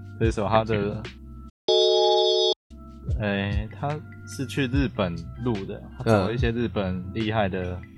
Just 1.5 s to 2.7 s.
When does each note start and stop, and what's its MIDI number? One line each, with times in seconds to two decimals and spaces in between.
1.68 2.52 66
1.68 2.52 69
1.68 2.52 75
1.68 2.52 80